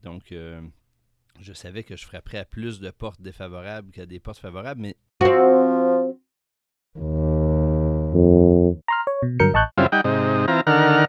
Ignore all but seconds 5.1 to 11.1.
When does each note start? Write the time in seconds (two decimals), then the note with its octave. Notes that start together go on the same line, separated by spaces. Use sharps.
5.21 F3 C4 F#4
6.99 D#2
8.14 F2
8.88 A#5 C6 F6
9.07 C#5
9.23 B2
9.39 G2 D3 F#3 A#4 G6 C#7
9.53 A1 D#5 A5 C#6 F#6 G6
9.78 F#2 C#3 G3 C4 E4 F4
9.92 G3 D#4 F#5 G5
10.04 G#2 C3 D#4
10.48 E3 C4 F4 A#5
10.67 D3 D#3 A#4 F#5 F6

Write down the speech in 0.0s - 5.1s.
Donc, euh, je savais que je frapperais à plus de portes défavorables qu'à des portes favorables, mais,